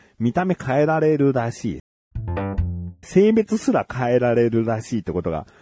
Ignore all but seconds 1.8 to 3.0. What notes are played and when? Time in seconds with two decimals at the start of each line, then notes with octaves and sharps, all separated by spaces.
2.15 A2
2.27 F2
2.36 G2
2.58 F2